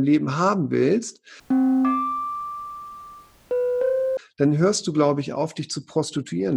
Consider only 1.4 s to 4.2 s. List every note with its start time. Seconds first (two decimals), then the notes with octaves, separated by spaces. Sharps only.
1.50 C4
1.85 D6
3.51 B4
3.81 C5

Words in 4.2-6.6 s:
dann hörst du, glaube ich, auf, dich zu prostituieren